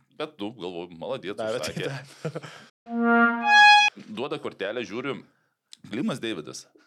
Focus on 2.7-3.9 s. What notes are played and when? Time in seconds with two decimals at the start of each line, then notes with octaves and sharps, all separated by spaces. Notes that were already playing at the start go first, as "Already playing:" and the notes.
2.88 A#3
3.43 G#5